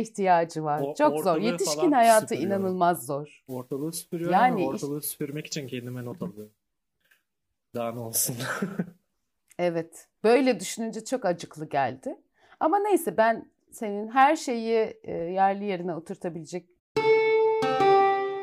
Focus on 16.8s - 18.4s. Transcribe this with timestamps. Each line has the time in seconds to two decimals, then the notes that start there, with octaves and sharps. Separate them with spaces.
16.96 A4
17.62 C4
17.80 G4